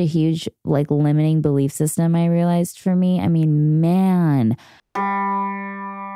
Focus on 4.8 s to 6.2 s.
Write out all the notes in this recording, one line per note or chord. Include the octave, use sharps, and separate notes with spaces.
G3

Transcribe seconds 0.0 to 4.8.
a huge, like, limiting belief system, I realized for me. I mean, man,